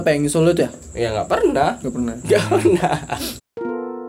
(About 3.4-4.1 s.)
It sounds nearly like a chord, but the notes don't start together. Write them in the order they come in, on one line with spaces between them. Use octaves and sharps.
A#4 F4 B3 A4